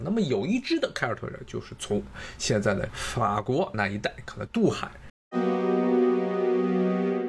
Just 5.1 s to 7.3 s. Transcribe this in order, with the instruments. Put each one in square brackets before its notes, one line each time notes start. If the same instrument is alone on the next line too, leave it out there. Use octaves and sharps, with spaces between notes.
[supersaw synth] F#3 A#3 B3 F#4 G4 D#5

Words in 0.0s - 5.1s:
那么有一支的凯尔特人就是从现在的法国那一带，可能渡海